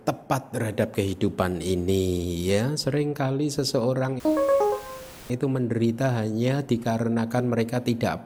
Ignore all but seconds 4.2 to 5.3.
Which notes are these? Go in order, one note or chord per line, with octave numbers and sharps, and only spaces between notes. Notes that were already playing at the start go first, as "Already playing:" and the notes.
D#4
C#5
C#5
G#4
C5